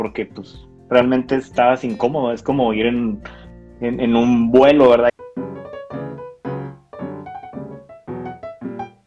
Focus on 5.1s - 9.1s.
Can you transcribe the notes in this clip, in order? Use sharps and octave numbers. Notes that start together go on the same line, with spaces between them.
B4
F#2 C#3 E3 G3 B4
C#5
D5
C#5
D2 C#3 E3 D5
B4
C#2 C#3 F#3 B4
D5
F#2 D3 G3 C#5
F#5
G5
F#5
D2 C#3 G3 D5
C#5
E5
E2 B2 F#3
F#5
E5
A#2 G3
G5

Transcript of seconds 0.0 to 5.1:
porque pues realmente estabas incómodo, es como ir en, en, un vuelo, ¿verdad?